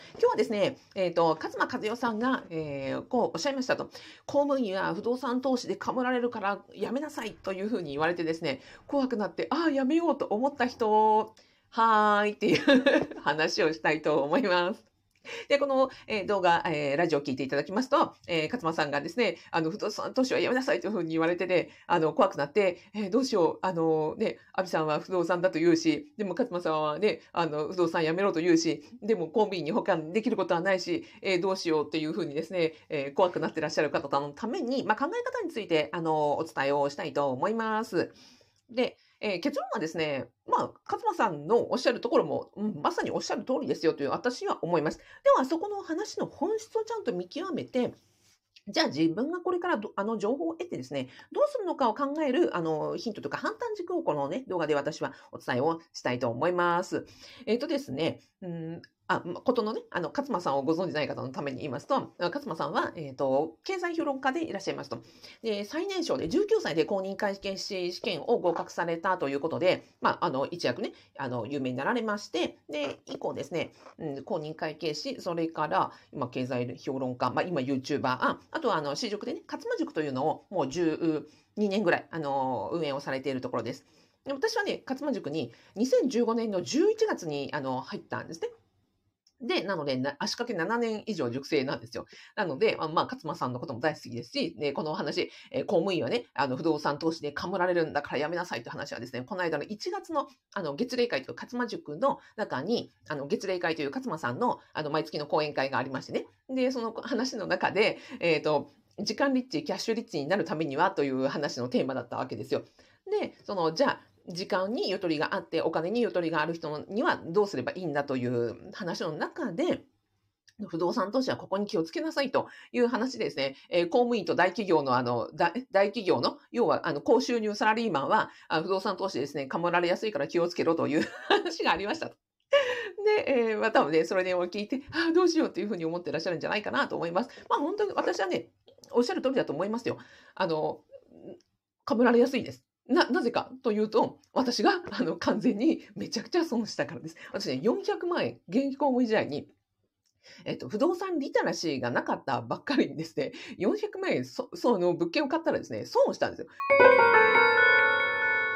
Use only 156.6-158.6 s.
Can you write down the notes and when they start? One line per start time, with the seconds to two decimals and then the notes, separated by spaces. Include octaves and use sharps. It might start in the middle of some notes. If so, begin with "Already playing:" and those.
Already playing: C#6
156.70 C#5 C#7
156.80 B4
156.84 C5
156.92 C#7
156.99 A#4
157.13 A4 A6
157.35 A#4 C#7
157.57 F#6
157.79 C#7
158.00 C#7
158.22 F#6